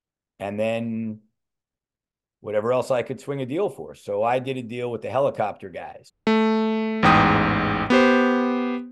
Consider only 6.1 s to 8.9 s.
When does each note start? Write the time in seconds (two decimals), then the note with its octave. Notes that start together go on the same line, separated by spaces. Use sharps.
6.27 A3
7.03 A1 E2 G#2 G5 D#6
7.90 B3 G4 C5